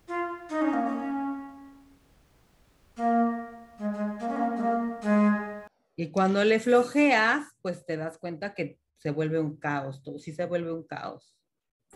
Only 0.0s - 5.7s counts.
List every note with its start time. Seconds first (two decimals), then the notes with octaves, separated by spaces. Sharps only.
0.08 F4
0.50 D#4
0.62 C#4
0.73 A#3
0.85 C#4
2.97 A#3
3.78 G#3
3.94 G#3
4.20 A#3
4.29 C#4
4.36 A#3
4.57 G#3
4.61 A#3
5.02 G#3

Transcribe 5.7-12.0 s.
Y cuando le flojeas, pues te das cuenta que se vuelve un caos, todo sí se vuelve un caos